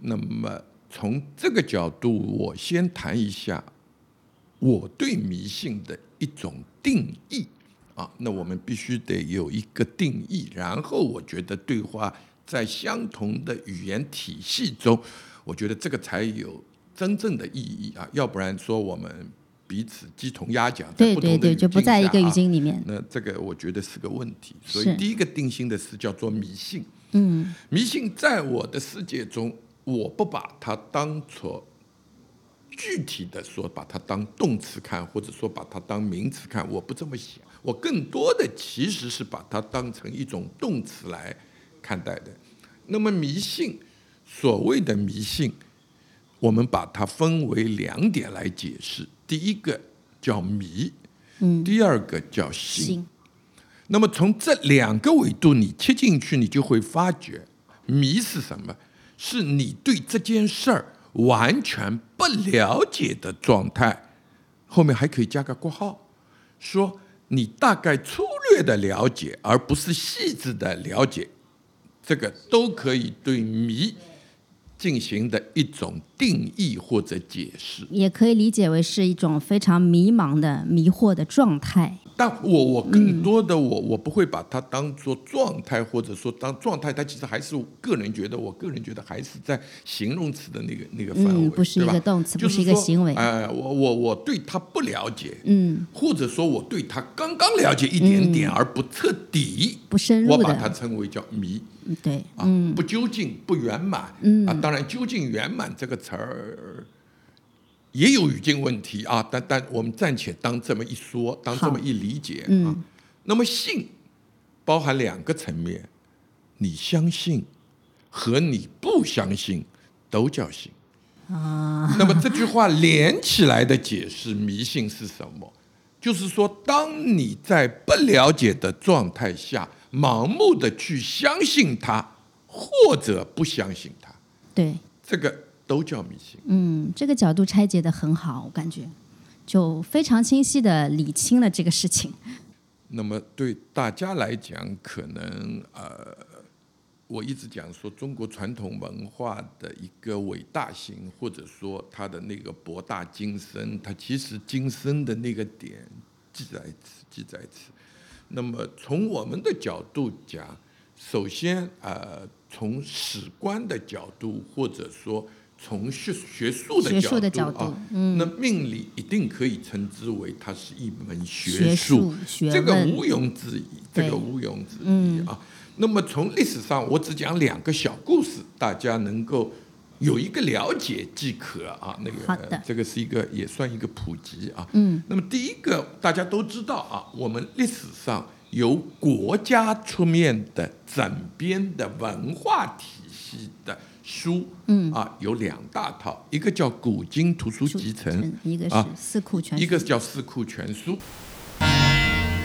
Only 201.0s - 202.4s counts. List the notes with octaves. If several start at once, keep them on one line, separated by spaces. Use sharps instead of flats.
F#1 D#3 A#3
F2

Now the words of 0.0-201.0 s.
那么从这个角度，我先谈一下我对迷信的一种定义啊。那我们必须得有一个定义，然后我觉得对话在相同的语言体系中，我觉得这个才有真正的意义啊。要不然说我们。彼此鸡同鸭讲，对对对，就不在一个语境里面。那这个我觉得是个问题。所以第一个定性的是叫做迷信。嗯，迷信在我的世界中，我不把它当做具体的说，把它当动词看，或者说把它当名词看，我不这么想。我更多的其实是把它当成一种动词来看待的。那么迷信所谓的迷信，我们把它分为两点来解释。第一个叫迷，嗯，第二个叫信。心那么从这两个维度你切进去，你就会发觉，迷是什么？是你对这件事儿完全不了解的状态，后面还可以加个括号，说你大概粗略的了解，而不是细致的了解，这个都可以对迷进行的一种定义或者解释。也可以理解为是一种非常迷茫的、迷惑的状态。但我我更多的我我不会把它当做状态，或者说当状态，它其实还是个人觉得，我个人觉得还是在形容词的那个那个范围，嗯，不是一对吧个动词，不就是一个行为。哎、我我我对他不了解，嗯，或者说我对他刚刚了解一点点，而不彻底，不深入我把它，称为叫迷。嗯对，啊，不究竟、不圆满，嗯。啊，当然“究竟圆满”这个词儿也有语境问题啊，但但我们暂且当这么一说，当这么一理解啊。嗯那么信包含两个层面，你相信和你不相信都叫信。啊，那么这句话连起来的解释，迷信是什么？就是说，当你在不了解的状态下，盲目的去相信他，或者不相信他，对，这个都叫迷信。嗯，这个角度拆解的很好，我感觉就非常清晰的理清了这个事情。那么对大家来讲，可能呃，我一直讲说中国传统文化的一个伟大性，或者说它的那个博大精深，它其实精深的那个点记在此，记在此。那么从我们的角度讲，首先呃，从史观的角度，或者说从学学术的角度的角度啊，那命理一定可以称之为它是一门学术，这个毋庸置疑，这个毋庸置疑啊。那么从历史上，我只讲两个小故事，大家能够有一个了解即可啊。那个这个是一个也算一个普及啊。嗯，那么第一个大家都知道啊，我们历史上由国家出面的整编的文化体系的书，嗯啊，有两大套，一个叫《古今图书集成》，嗯一个是啊四库全书，一个叫《四库全书》。